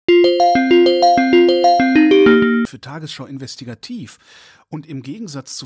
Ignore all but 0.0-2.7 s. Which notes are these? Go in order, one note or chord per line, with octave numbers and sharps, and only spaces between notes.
F4
C5
F5
C4
F4
C5
F5
C4
F4
C5
F5
C4
D#4
G4
A#3
A#3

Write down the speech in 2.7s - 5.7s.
für Tagesschau investigativ. Und im Gegensatz zu